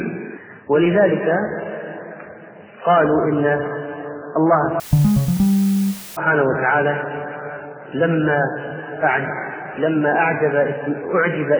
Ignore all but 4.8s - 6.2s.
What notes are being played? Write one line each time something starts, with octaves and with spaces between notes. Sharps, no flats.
D3
G#3
C#3
F3
G3